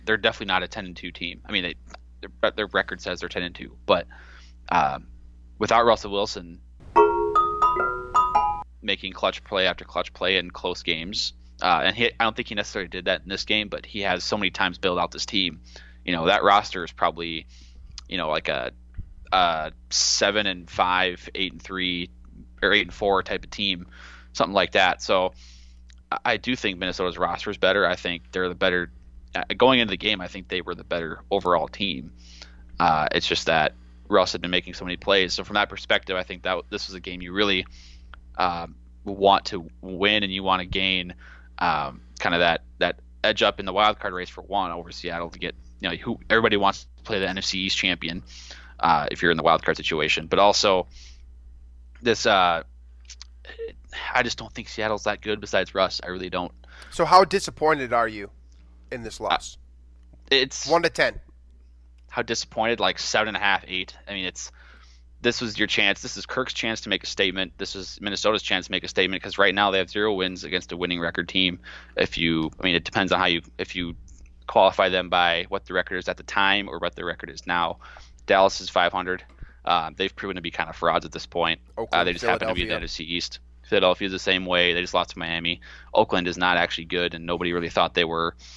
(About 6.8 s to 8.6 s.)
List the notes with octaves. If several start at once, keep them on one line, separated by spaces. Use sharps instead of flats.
F4 G#4 B4 A#5 C#6
D#6
B5 D#6
F#4 B4
B5 D#6
G#5 B5